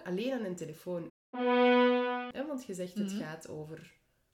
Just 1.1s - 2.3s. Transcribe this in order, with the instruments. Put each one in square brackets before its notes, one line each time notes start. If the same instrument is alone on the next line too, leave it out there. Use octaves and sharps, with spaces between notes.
[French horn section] B3